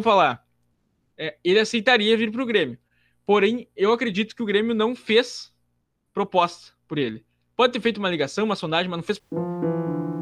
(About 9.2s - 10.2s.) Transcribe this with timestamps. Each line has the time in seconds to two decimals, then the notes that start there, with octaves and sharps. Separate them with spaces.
9.32 E3
9.36 F3
9.62 E3
9.86 D3